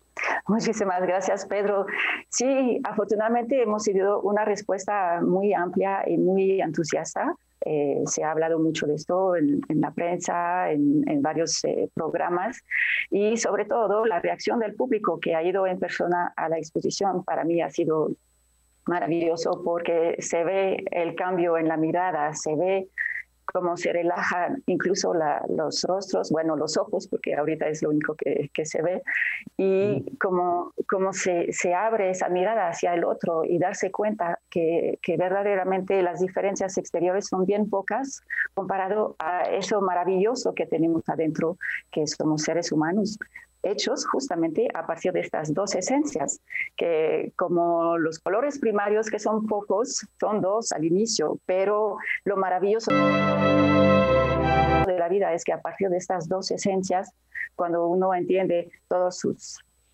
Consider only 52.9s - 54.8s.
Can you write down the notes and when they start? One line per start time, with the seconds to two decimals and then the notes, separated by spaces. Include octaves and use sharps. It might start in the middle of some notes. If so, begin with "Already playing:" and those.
Already playing: G2 D3 G3 D4 C5 E5
53.39 C5 E5
54.08 D2 C3 E3
54.42 E5 G5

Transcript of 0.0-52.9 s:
Muchísimas gracias, Pedro. Sí, afortunadamente hemos tenido una respuesta muy amplia y muy entusiasta. Eh, se ha hablado mucho de esto en, la prensa, en, varios eh, programas y sobre todo la reacción del público que ha ido en persona a la exposición para mí ha sido maravilloso porque se ve el cambio en la mirada, se ve cómo se relajan incluso los rostros, bueno, los ojos, porque ahorita es lo único que, se ve, y cómo, cómo se, se, abre esa mirada hacia el otro y darse cuenta que, que, verdaderamente las diferencias exteriores son bien pocas comparado a eso maravilloso que tenemos adentro, que somos seres humanos hechos justamente a partir de estas dos esencias, que como los colores primarios, que son pocos, son dos al inicio, pero lo maravilloso